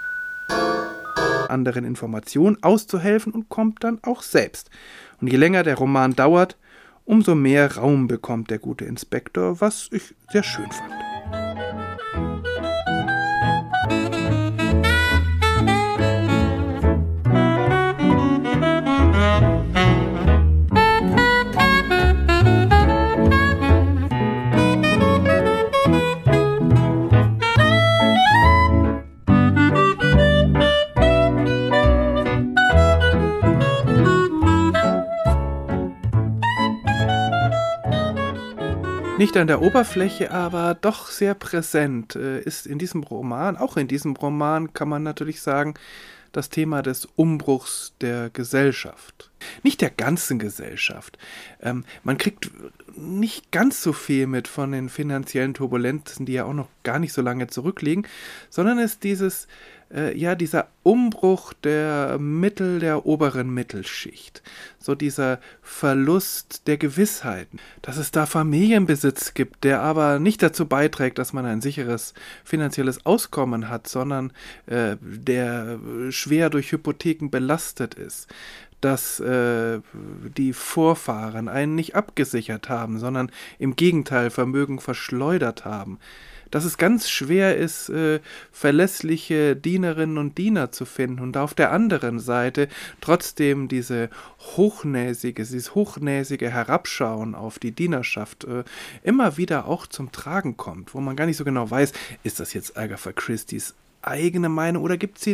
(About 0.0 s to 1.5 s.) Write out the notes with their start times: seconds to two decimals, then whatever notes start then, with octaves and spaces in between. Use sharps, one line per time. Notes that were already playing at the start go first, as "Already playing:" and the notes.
Already playing: F#6
0.50 G#2 E3 A3 C#4 F4
1.05 D#6
1.16 C3 D#3 G#3 B3 E4 D6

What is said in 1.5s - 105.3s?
anderen Information auszuhelfen und kommt dann auch selbst. Und je länger der Roman dauert, umso mehr Raum bekommt der gute Inspektor, was ich sehr schön fand. Nicht an der Oberfläche, aber doch sehr präsent äh, ist in diesem Roman, auch in diesem Roman kann man natürlich sagen, das Thema des Umbruchs der Gesellschaft. Nicht der ganzen Gesellschaft. Ähm, man kriegt nicht ganz so viel mit von den finanziellen Turbulenzen, die ja auch noch gar nicht so lange zurückliegen, sondern es dieses äh, ja, dieser Umbruch der Mittel der oberen Mittelschicht, so dieser Verlust der Gewissheiten, dass es da Familienbesitz gibt, der aber nicht dazu beiträgt, dass man ein sicheres finanzielles Auskommen hat, sondern äh, der schwer durch Hypotheken belastet ist, dass äh, die Vorfahren einen nicht abgesichert haben, sondern im Gegenteil Vermögen verschleudert haben dass es ganz schwer ist, äh, verlässliche Dienerinnen und Diener zu finden und auf der anderen Seite trotzdem diese hochnäsige, dieses hochnäsige Herabschauen auf die Dienerschaft äh, immer wieder auch zum Tragen kommt, wo man gar nicht so genau weiß, ist das jetzt Agatha Christie's eigene Meinung oder gibt sie